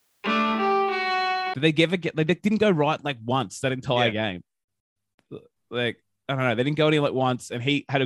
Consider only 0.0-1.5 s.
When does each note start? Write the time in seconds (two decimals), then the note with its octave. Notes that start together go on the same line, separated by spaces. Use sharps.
0.24 A3 D4
0.57 G4
0.90 F#4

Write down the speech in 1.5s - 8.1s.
Did they ever get? They didn't go right like once that entire game. Like I don't know, they didn't go at him like once, and he had a